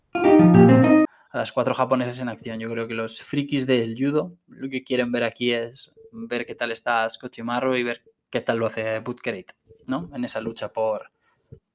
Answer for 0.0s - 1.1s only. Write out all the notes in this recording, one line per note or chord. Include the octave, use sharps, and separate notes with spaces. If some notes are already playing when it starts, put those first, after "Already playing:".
F4
D#4 G4
F3
A#2 G4
C4
D#4 D#5